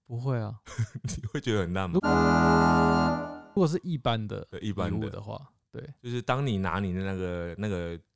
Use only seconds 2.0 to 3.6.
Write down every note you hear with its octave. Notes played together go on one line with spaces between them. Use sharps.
E2 G#3 D4 F6